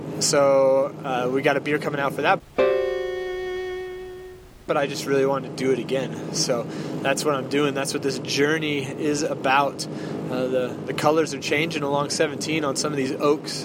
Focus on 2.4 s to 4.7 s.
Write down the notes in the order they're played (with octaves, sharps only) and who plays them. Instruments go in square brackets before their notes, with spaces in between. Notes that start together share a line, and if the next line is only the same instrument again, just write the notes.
[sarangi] F#4 [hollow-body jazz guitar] G4 C5 D5